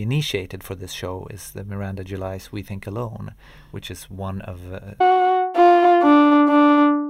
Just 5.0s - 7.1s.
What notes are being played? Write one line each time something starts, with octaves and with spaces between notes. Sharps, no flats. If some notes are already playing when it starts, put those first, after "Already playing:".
Already playing: F#4
F4
D4
D4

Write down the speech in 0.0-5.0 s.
initiated for this show is the Miranda July's "We Think Alone," which is one of uh,